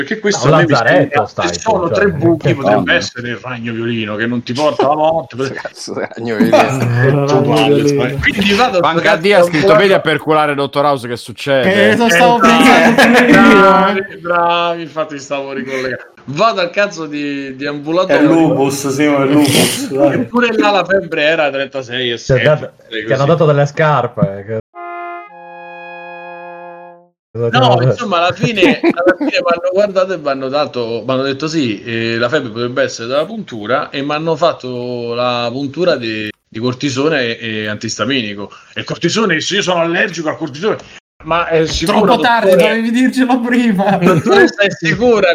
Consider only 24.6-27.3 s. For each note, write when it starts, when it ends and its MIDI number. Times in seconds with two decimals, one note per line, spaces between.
24.76 25.20 65
24.76 25.25 68
25.29 27.08 53
25.29 26.92 80